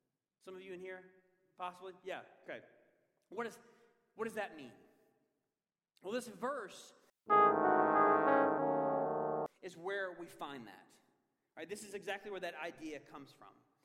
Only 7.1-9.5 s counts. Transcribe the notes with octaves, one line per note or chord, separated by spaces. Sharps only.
A1 G#2 D#3 A3 G#4
F#4
G#4
C#4
D#2 D#3 F#3 A3 C#4